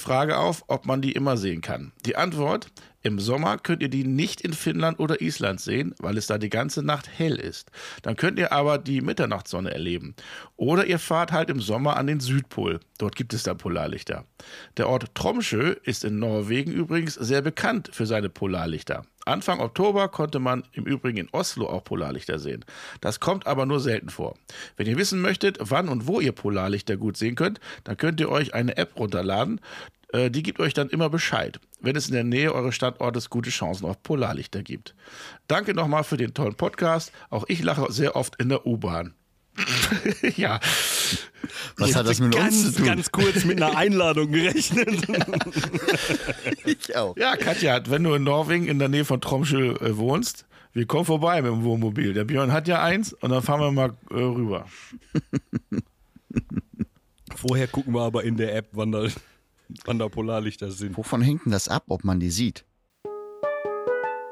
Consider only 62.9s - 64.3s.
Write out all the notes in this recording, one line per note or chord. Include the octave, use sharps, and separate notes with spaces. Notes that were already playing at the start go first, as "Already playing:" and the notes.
G#4
D5
G#4
B4
A5